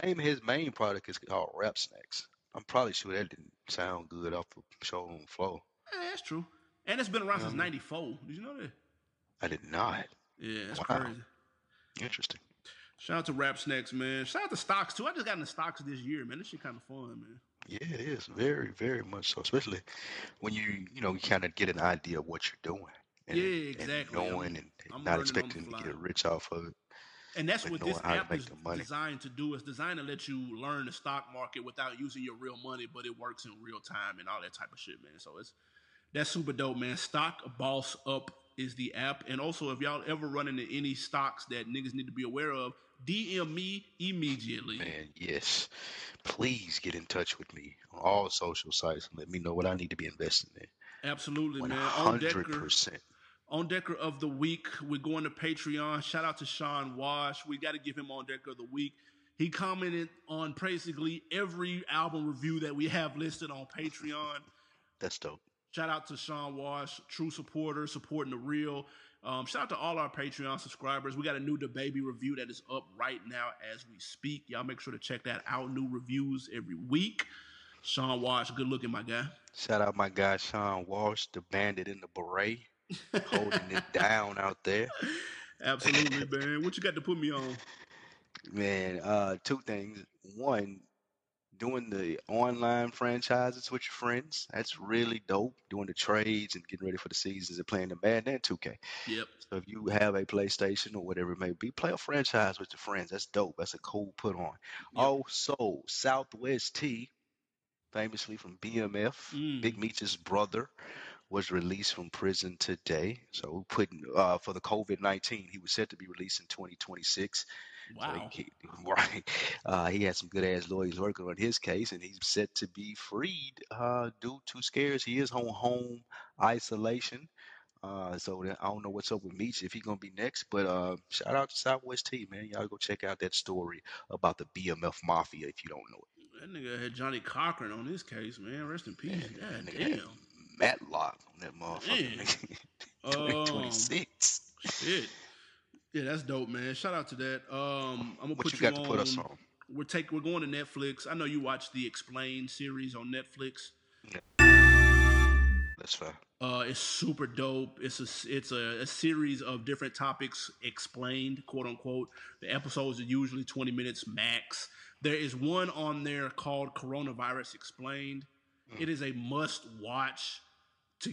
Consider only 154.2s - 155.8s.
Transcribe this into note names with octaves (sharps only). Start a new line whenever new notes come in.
C2 B2 C4 E4 D6 A6 A#6 E7